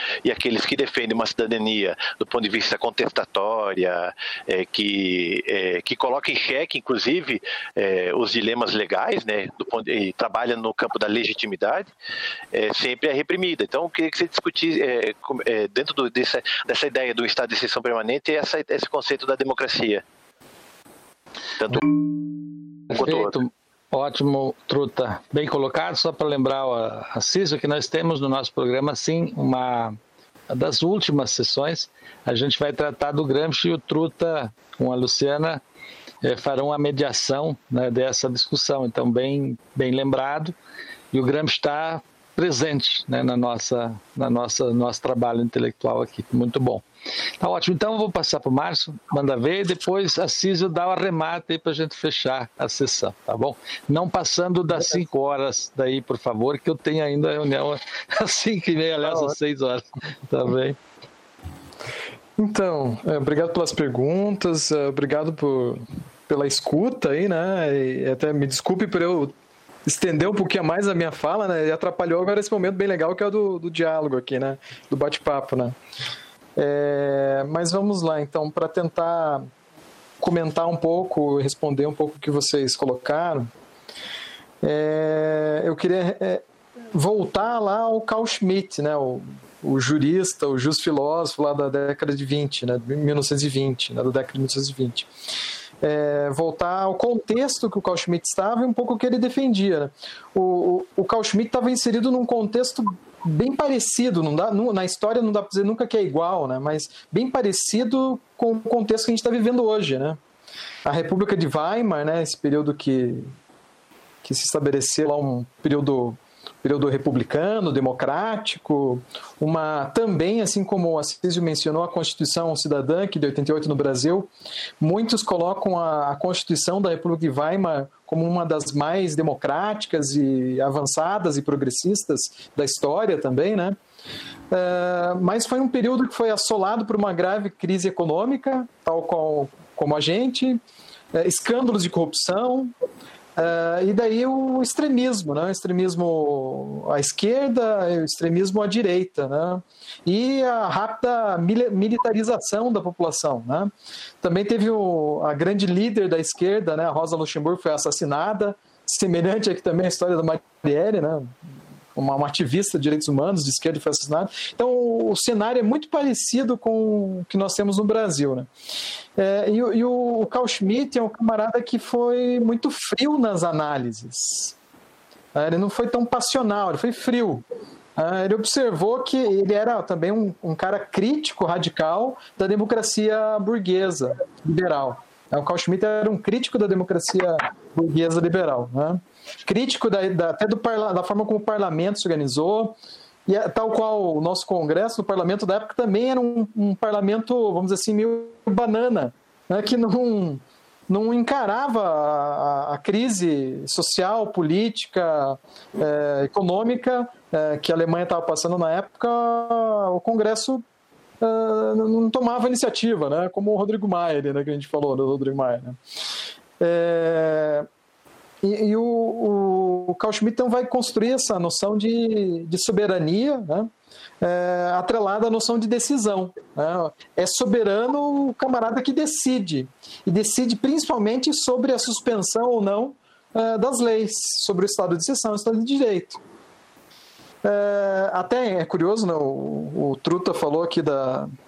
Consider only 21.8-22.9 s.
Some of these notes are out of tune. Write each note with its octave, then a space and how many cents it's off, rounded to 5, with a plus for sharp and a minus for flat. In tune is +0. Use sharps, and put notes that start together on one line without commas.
E3 +0 D4 +0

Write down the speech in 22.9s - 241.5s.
um quanto outro. Ótimo, Truta. Bem colocado. Só para lembrar a Ciso que nós temos no nosso programa, sim, uma das últimas sessões. A gente vai tratar do Gramsci e o Truta, com a Luciana, é, farão a mediação né, dessa discussão. Então, bem, bem lembrado. E o Gramsci está presente né, na nossa, na nossa nosso trabalho intelectual aqui. Muito bom. Tá ótimo. Então eu vou passar para o Márcio, manda ver, e depois a Císio dá o arremate aí para a gente fechar a sessão, tá bom? Não passando das 5 horas daí, por favor, que eu tenho ainda a reunião às 5 e meia, aliás, às 6 horas. Tá bem? Então, é, obrigado pelas perguntas, é, obrigado por, pela escuta aí, né? E até me desculpe por eu estender um pouquinho mais a minha fala, né? E atrapalhou agora esse momento bem legal que é o do, do diálogo aqui, né? Do bate-papo, né? É, mas vamos lá, então, para tentar comentar um pouco, responder um pouco o que vocês colocaram, é, eu queria é, voltar lá ao Carl Schmitt, né, o, o jurista, o justo filósofo lá da década de 20, né, 1920, né, da década de 1920 é, voltar ao contexto que o Carl Schmitt estava e um pouco o que ele defendia. Né? O, o, o Carl Schmitt estava inserido num contexto bem parecido, não dá, na história não dá para dizer nunca que é igual, né? mas bem parecido com o contexto que a gente está vivendo hoje. Né? A República de Weimar, né, esse período que, que se estabeleceu lá, um período período republicano, democrático, uma também, assim como o Assísio mencionou, a Constituição Cidadã, que de 88 no Brasil, muitos colocam a, a Constituição da República de Weimar como uma das mais democráticas e avançadas e progressistas da história também, né? Uh, mas foi um período que foi assolado por uma grave crise econômica, tal qual, como a gente, uh, escândalos de corrupção, Uh, e daí o extremismo, né? o extremismo à esquerda, o extremismo à direita, né? e a rápida militarização da população. Né? Também teve o, a grande líder da esquerda, né? a Rosa Luxemburgo, foi assassinada, semelhante aqui também a história da Marielle, né? Uma, uma, ativista de direitos humanos de esquerda foi assassinada. Então o, cenário é muito parecido com o que nós temos no Brasil. Né? É, e, e o, Carl Schmitt é um camarada que foi muito frio nas análises. É, ele não foi tão passional, ele foi frio. É, ele observou que ele era também um, um cara crítico, radical da democracia burguesa, liberal. É, o Carl Schmitt era um crítico da democracia burguesa liberal. Né? Crítico da, da, até do da forma como o parlamento se organizou, e é, tal qual o nosso Congresso, o parlamento da época também era um, um parlamento, vamos dizer assim, meio banana, né, que não, não encarava a, a crise social, política, é, econômica é, que a Alemanha estava passando na época, o Congresso não tomava iniciativa, né, como o Rodrigo Maia, né, que a gente falou do Rodrigo Maia. Né. É, e, e o, o, Carl Schmitt então, vai construir essa noção de, de soberania, né? É, atrelada à noção de decisão. Né? É soberano o camarada que decide, e decide principalmente sobre a suspensão ou não é, das leis, sobre o estado de exceção o estado de direito. É, até é curioso, né? o, o Truta falou aqui da,